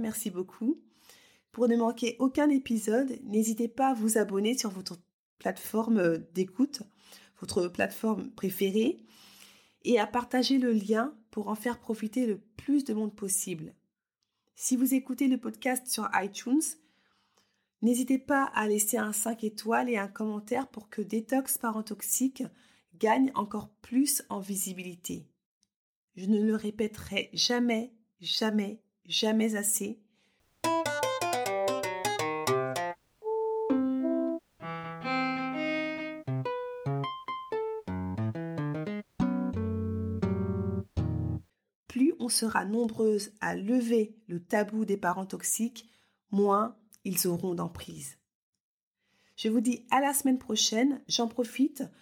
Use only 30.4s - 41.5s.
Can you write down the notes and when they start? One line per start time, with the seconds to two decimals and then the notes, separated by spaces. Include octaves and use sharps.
30.64 E4
30.86 D4
31.03 C5
31.21 F4
31.33 B3
31.46 G3
31.68 C4
31.83 F#3
32.05 G#4
32.19 D#3
32.47 C3
32.76 F3
33.25 A4
33.70 C4
34.03 E4
34.61 E3
35.03 C4
35.53 D#4
36.27 C3
36.45 B4
36.86 C#3
37.04 C6
37.28 C6
37.52 A4
37.87 F#2
38.18 A2
38.35 E3
38.58 D3
38.74 D#3
38.87 G#3
39.20 F#3 B3 C#4
39.53 F#2 A3
40.22 F#2 A2 F#3 G3
40.97 F2 A#2 D#3